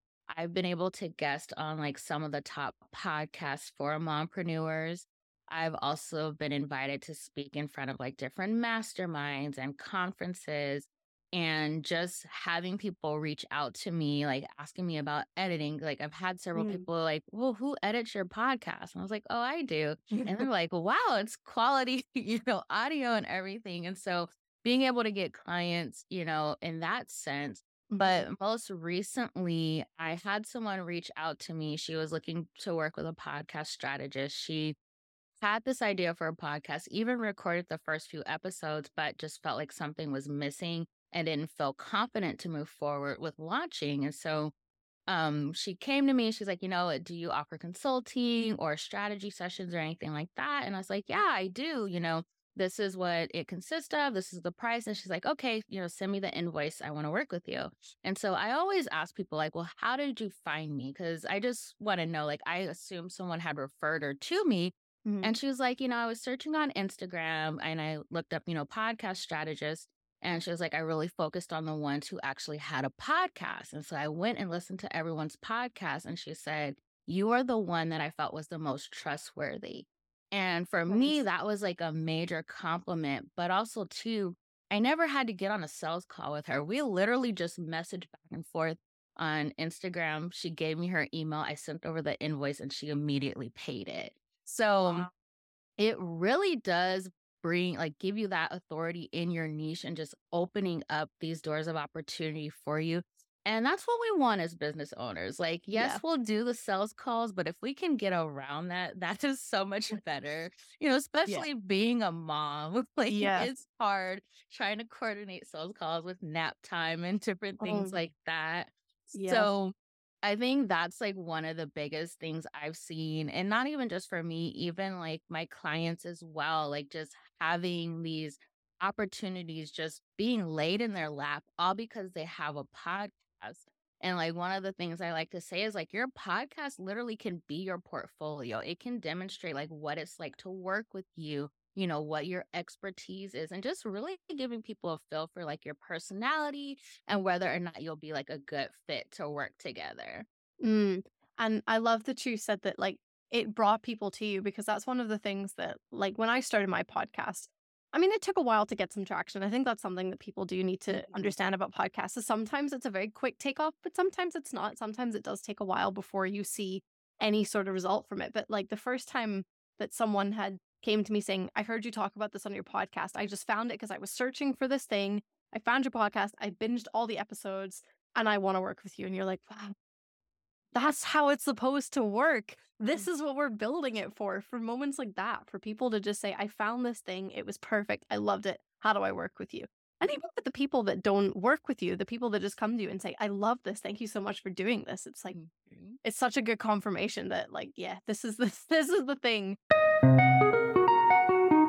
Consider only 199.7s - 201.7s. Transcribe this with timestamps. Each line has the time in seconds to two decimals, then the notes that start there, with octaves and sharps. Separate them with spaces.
199.71 D#5
200.03 C3
200.18 F#5
200.41 G#4
200.53 A#4
200.76 F#4
200.88 A#5
201.10 F#5
201.29 F#4
201.51 D#4